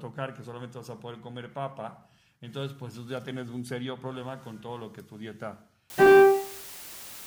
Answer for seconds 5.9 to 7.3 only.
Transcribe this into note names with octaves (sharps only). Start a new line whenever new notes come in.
G4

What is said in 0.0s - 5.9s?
tocar que solamente vas a poder comer papa, entonces pues ya tienes un serio problema con todo lo que tu dieta